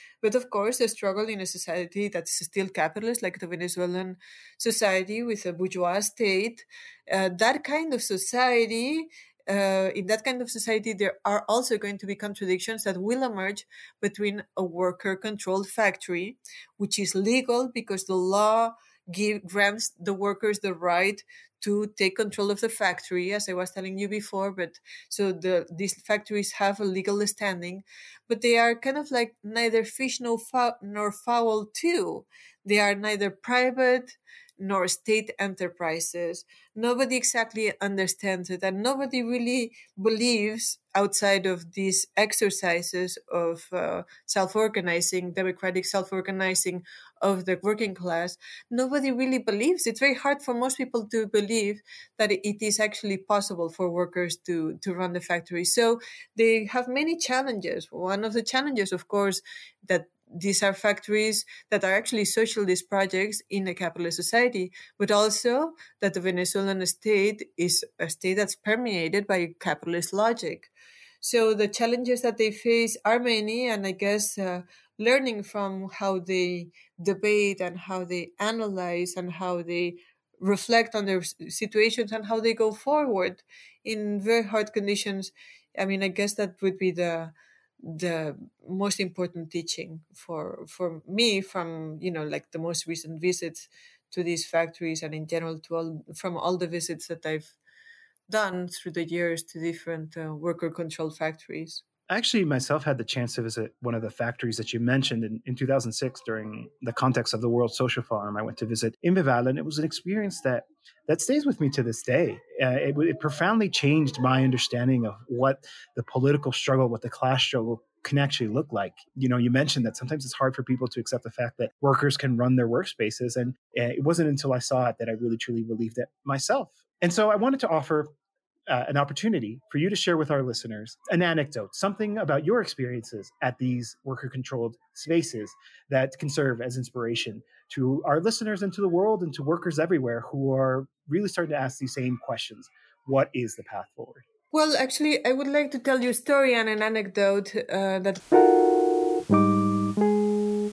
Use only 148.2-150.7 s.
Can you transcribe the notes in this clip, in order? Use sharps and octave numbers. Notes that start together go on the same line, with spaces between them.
D#4 F4 F#4 A4 A#4 F#5
G#2 G3 D#4 D6
G#3 G#4